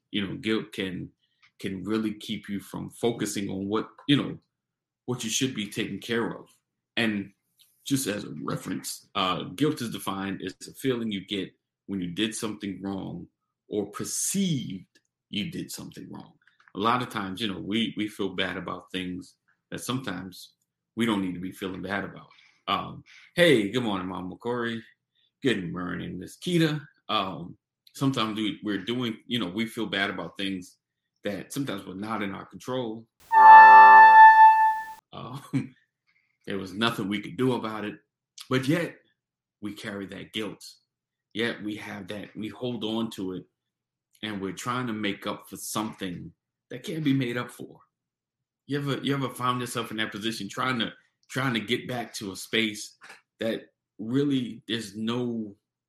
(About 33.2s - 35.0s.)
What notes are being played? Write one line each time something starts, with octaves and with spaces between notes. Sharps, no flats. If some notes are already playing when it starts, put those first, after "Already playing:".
G3 C4 G4 A5